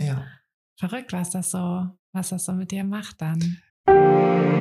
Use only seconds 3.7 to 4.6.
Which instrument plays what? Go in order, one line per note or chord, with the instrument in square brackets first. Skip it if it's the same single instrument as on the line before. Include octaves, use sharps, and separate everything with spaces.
[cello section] D3 F3 A#3 [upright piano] G4